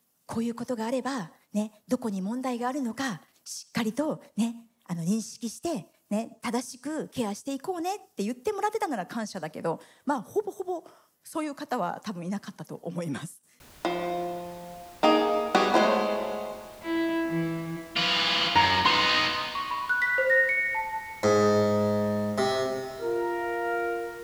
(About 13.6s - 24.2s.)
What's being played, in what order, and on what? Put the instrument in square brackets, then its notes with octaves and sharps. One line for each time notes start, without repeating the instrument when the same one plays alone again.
[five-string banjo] F3
A#3 D#4 G#4
G3 B3 F#4 G#4
G#3 A3 C5 C#5
[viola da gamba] E4
E3
[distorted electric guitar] E3 F4
[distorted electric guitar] F#2 [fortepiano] A#5
[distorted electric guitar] B3 D#4 [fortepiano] C6
[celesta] C#6
B5
F#6
B6
C5
A#6
C#7
A5
[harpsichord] G#2
C3
[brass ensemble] F4 A#4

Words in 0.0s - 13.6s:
こういうことがあれば、ね、どこに問題があるのかしっかりと、ね、あの認識して、ね、正しくケアしていこうねって言ってもらってたなら感謝だけど、まあ、ほぼほぼそういう方は多分いなかったと思います。